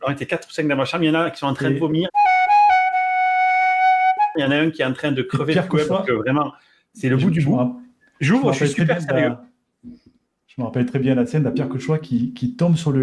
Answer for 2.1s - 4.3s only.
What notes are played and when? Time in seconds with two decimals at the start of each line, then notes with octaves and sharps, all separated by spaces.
2.15 G#5
2.26 F#5
2.48 G#5
2.70 F#5
2.92 F#5
4.18 G#5